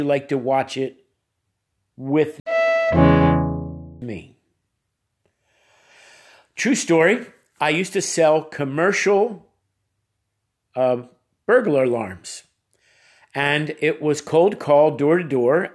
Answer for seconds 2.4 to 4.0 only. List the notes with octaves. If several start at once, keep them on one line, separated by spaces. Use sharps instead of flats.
E5
E2 C#3 E3 G#3 C#4